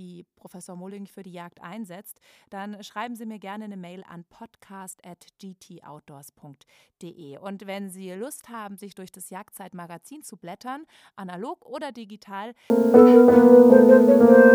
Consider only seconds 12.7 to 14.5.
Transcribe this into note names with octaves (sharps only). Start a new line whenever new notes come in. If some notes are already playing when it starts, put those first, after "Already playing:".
Already playing: A3 A#3 C4
B3 A4
A#4
B3
A#3 B4
B4
A3 C5
C5
C#5
A#3
C5